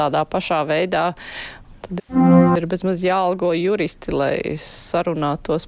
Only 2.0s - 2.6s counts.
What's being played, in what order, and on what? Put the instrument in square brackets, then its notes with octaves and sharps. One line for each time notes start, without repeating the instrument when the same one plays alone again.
[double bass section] F3 C4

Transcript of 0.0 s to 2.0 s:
tādā pašā veidā, tad